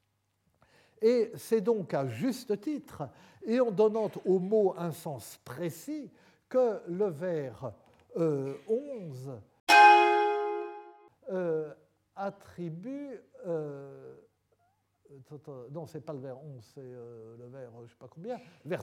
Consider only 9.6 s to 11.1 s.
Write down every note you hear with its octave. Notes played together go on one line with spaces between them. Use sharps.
F4 G#4 G#5 G6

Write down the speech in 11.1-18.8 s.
euh, attribue. Euh, non, ce n'est pas le vers 11, c'est le vers, je sais pas combien, vers